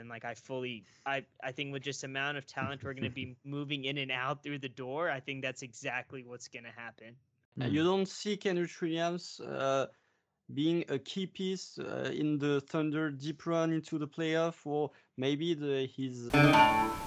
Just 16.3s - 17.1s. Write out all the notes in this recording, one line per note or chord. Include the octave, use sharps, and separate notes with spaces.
D3
D#3
A2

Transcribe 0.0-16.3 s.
and like i fully i i think with just amount of talent we're going to be moving in and out through the door i think that's exactly what's going to happen Hmm. You don't see Kenrich Williams uh, being a key piece uh, in the Thunder deep run into the playoff, or maybe the, his